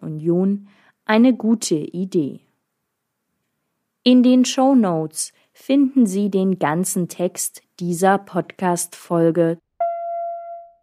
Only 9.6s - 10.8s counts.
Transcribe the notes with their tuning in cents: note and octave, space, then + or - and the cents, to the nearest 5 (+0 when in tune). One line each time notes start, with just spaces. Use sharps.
F5 -40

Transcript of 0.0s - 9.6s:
Union eine gute Idee. In den Show Notes finden Sie den ganzen Text dieser Podcast-Folge